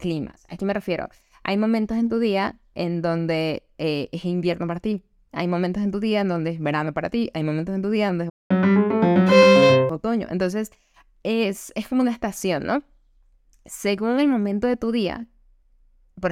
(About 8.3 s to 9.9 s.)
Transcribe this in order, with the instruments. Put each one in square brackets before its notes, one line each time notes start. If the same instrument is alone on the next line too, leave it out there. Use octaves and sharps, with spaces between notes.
[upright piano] F#3
G3
G#3
A3
F3
F#3
[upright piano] G3 [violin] C5
[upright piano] G3
C#3
C3